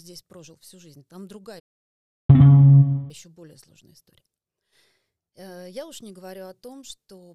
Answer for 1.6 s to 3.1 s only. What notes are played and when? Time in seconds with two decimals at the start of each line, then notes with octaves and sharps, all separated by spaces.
2.29 C#3
2.35 C4
2.40 C#3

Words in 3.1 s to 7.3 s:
еще более сложная история. Э, я уж не говорю о том, что,